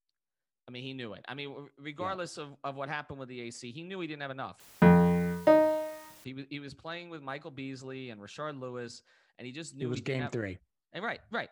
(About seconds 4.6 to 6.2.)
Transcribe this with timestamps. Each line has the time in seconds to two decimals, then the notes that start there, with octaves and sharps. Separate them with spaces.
4.82 F2
5.47 D#4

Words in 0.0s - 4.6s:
I mean, he knew it. I mean, regardless yeah. of, of what happened with the AC, he knew he didn't have enough.